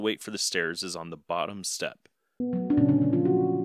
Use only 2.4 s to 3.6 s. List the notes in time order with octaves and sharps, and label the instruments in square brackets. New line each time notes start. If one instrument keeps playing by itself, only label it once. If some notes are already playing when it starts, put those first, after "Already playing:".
Already playing: [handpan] B3
F#3 A3
D4
A#2 C#3 C#4
D3 D4
F#3 A3
F3 F4
C3 F#3 F#4